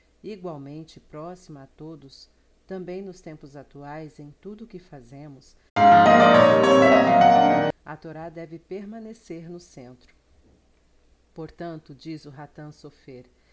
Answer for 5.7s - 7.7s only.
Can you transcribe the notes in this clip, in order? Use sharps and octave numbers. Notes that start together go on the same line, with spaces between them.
G#2 F5
F3
A#3 D#5
D#4 D5
A#2 C#5
G3
C4 C#5
A#2 E5
A#2 D#5
F#3 F5
A#3 F#5
D4
D#3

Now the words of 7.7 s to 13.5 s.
a Torá deve permanecer no centro. Portanto, diz o Ratan Sofer,